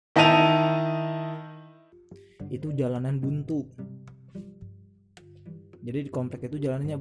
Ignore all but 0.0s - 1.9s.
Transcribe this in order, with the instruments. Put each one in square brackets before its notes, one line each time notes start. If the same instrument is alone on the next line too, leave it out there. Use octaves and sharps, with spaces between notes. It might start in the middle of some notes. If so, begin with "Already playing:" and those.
[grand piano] D#3 E4 D#5 A5 D#7 F7